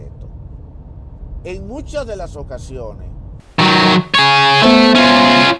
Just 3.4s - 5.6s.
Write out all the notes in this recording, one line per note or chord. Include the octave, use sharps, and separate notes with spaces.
D#3 F#3
G#4 C#5
A3 B3 C5 E5
C#4 F4